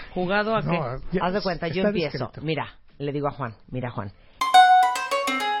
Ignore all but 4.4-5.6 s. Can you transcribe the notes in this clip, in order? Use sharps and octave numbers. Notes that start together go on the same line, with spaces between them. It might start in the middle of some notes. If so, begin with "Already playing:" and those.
C6
F#5
B5
C5
C#5
C4
G#4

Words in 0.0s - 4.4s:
¿Jugado a qué? Haz de cuenta, yo empiezo. Mira, le digo a Juan, mira Juan,